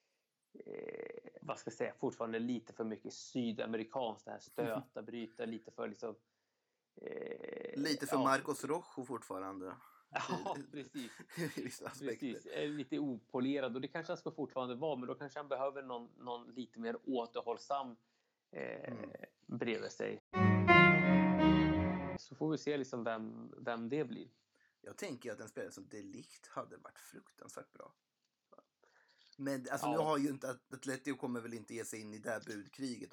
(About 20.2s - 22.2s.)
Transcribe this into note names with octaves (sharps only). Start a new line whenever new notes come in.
G#2 F#3 F#4
F2 D#3 F#3 F4
F2 C#3 F#3 D#4
D#2 D#3 F#3 D#4
F2 C#3 F#3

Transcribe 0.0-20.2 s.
eh, vad ska jag säga, fortfarande lite för mycket sydamerikanskt. Det här stöta, bryta, lite för liksom... Eh, lite för ja. Marcos Rojo fortfarande. Ja, precis. precis. Lite opolerad och det kanske han ska fortfarande vara men då kanske han behöver någon, någon lite mer återhållsam eh, mm. bredvid sig.